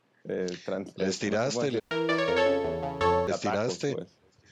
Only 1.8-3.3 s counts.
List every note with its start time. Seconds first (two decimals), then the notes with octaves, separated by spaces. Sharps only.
1.91 E3 A#4
2.09 E3 D5
2.18 C#5
2.28 F2 A#4
2.36 A4 C#5
2.46 C#3
2.64 E2
2.83 C#3
3.01 F2 A4 C#5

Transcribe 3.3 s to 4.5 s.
les tiraste. pues.